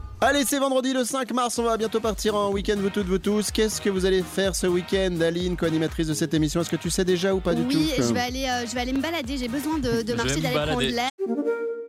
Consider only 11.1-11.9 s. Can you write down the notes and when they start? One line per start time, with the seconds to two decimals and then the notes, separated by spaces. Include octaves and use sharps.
11.19 G4
11.28 A#3
11.36 D4
11.45 A#4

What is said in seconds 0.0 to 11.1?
Allez, c'est vendredi le 5 mars. On va bientôt partir en week-end, vous toutes, vous tous. Qu'est-ce que vous allez faire ce week-end, Aline, co-animatrice de cette émission? Est-ce que tu sais déjà ou pas du oui, tout? je vais aller, euh, je vais aller me balader. J'ai besoin de, marcher, d'aller prendre l'air.